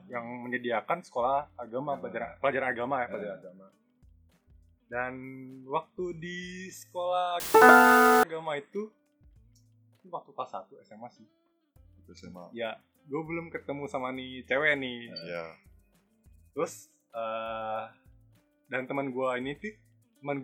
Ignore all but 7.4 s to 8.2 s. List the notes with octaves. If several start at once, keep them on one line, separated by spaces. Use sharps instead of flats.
A4
B3
F5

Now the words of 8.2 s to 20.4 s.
agama itu, itu waktu kelas 1 SMA sih. Emang. Ya, gue belum ketemu sama nih cewek nih. Ya. Terus eh dan teman gua ini tuh teman